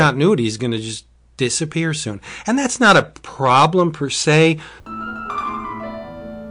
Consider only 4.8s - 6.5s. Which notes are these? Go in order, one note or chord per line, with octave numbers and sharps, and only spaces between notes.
A2 E6
F6
B3
E6
G#3 D6
D6
A2 C6
A2 B5
E5
B3 D5
E2
A3